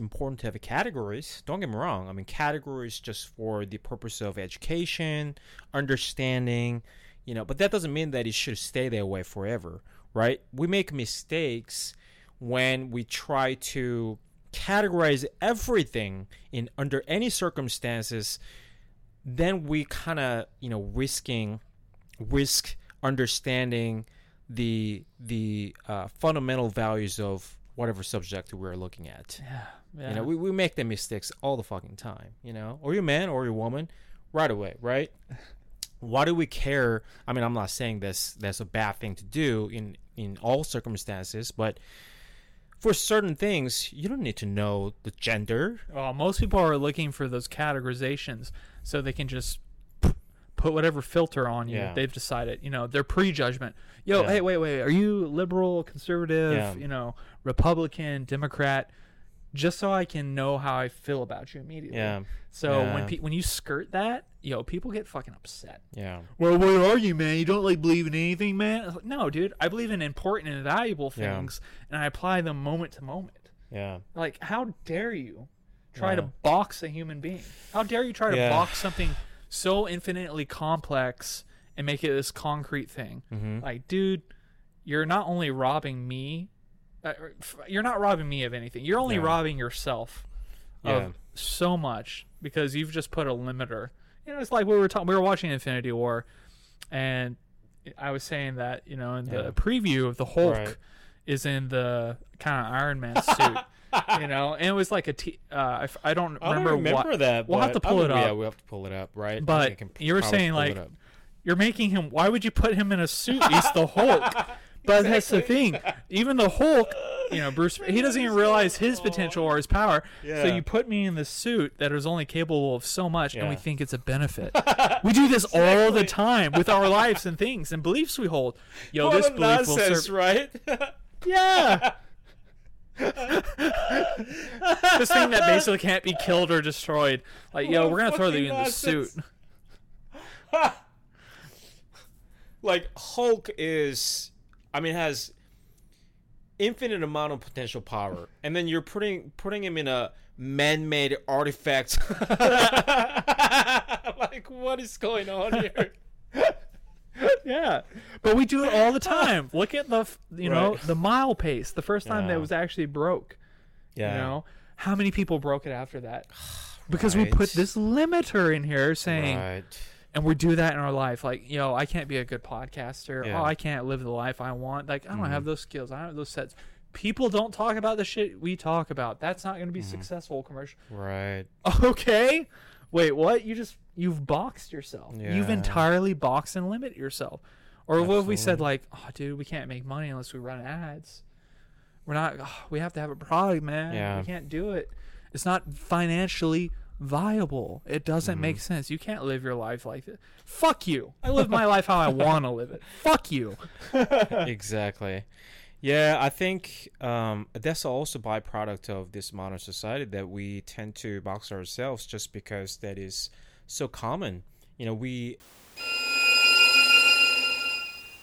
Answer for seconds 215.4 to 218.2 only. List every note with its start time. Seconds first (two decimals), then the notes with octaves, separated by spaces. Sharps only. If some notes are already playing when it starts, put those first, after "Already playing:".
215.83 F6 D#7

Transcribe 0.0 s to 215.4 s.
important to have categories. Don't get me wrong. I mean, categories just for the purpose of education, understanding, you know, but that doesn't mean that it should stay that way forever, right? We make mistakes when we try to categorize everything in under any circumstances then we kind of you know risking risk understanding the the uh, fundamental values of whatever subject we're looking at Yeah. yeah. you know we, we make the mistakes all the fucking time you know or you're a man or you're a woman right away right why do we care i mean i'm not saying this that's a bad thing to do in in all circumstances but for certain things you don't need to know the gender Well, most people are looking for those categorizations so they can just put whatever filter on you. Yeah. They've decided, you know, their prejudgment. Yo, Yeah. hey, wait, wait, are you liberal, conservative, Yeah. you know, Republican, Democrat? Just so I can know how I feel about you immediately. Yeah. So Yeah. when pe- when you skirt that, yo, people get fucking upset. yeah Well, where are you, man? You don't like believe in anything, man? Like, no, dude. I believe in important and valuable Yeah. things, and I apply them moment to moment. yeah Like, how dare you try to box a human being? How dare you try to Yeah. box something so infinitely complex and make it this concrete thing? Mhm. Like, dude, you're not only robbing me, uh, you're not robbing me of anything. You're only Yeah. robbing yourself Yeah. of so much because you've just put a limiter. You know, it's like we were talking. We were watching Infinity War, and I was saying that you know in the Yeah. preview of the Hulk Right. Is in the kind of Iron Man suit. you know, and it was like a t- uh, I, f- I don't I don't remember, remember what. that. We'll have to pull it up. Yeah, we have to pull it up, right? But you were saying like you're making him. Why would you put him in a suit? He's the Hulk. But that's the thing. Even the Hulk, you know, Bruce, he doesn't even realize his potential or his power. So you put me in this suit that is only capable of so much, and we think it's a benefit. we do this all the time with our lives and things and beliefs we hold. Yo, What this belief will nonsense, serve. right? Yeah. this thing that basically can't be killed or destroyed. Like, yo, we're gonna throw you in the suit. like Hulk is, I mean, has infinite amount of potential power, and then you're putting putting him in a man-made artifact. like, what is going on here? Yeah, but we do it all the time. Look at the you know Right. the mile pace. The first time Yeah. that was actually broke. Yeah, You know how many people broke it after that? Because we put this limiter in here saying, right. and we do that in our life. Like, yo, I can't be a good podcaster. Yeah. Oh, I can't live the life I want. Like, I don't Mm-hmm. have those skills. I don't have those sets. People don't talk about the shit we talk about. That's not going to be Mm-hmm. successful commercial. Right. Okay. Wait, what? You just you've boxed yourself. You've entirely boxed and limited yourself. Or what if we said like, "Oh, dude, we can't make money unless we run ads. We're not. oh, we have to have a product, man. Yeah. We can't do it. It's not financially viable. It doesn't make Mm-hmm. sense. You can't live your life like this. Fuck you. I live my life how I want to live it. Fuck you. exactly. Yeah, I think um, that's also a byproduct of this modern society that we tend to box ourselves just because that is so common. You know, we